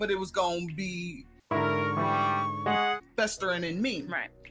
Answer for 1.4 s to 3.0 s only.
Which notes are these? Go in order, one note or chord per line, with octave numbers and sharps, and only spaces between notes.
G#2 D3 E4 A#4 C#6
E3 G3
G#3 G#4 F#5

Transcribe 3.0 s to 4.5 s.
festering in me right.